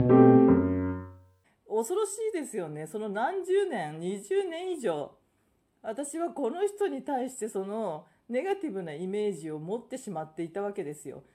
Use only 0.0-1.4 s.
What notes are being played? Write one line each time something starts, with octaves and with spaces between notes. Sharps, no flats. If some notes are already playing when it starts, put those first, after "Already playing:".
Already playing: B2
A3 C4 G4
F#2